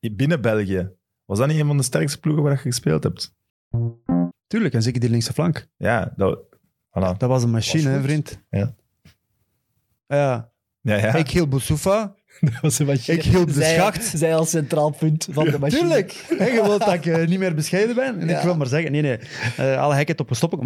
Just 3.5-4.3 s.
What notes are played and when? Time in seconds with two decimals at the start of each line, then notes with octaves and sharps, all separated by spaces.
3.74 A#2
4.09 F3 C4